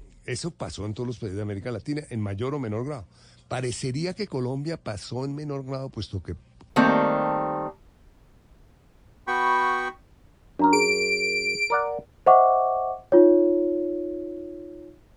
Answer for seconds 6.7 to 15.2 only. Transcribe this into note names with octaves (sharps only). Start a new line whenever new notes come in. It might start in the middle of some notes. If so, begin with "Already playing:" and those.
D#3 G3 A3 A#3 C4
B3 F#4 G5 B5 C#6
F#2 D4 A#4 A#5
G#4 D7
A#4 D5 F#5
C5 D#5 E5 F#5 C#6 D6
D#4 F4 C#5